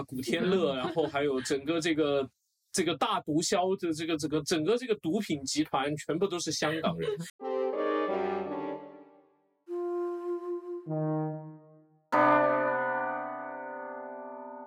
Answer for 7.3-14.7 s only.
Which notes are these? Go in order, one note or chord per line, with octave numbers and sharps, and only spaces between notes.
C4 G4 A4
G#3 D#4 G#4 A#4 C#5 D5
F#2 G3
D3 D#3 G3 C#4 D4 C#5
F4
D#3
C3 B3 D4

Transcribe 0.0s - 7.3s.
古天乐， 然后还有整个这个。这个大毒枭的这个这个整个这个毒品集团全部都是香港人，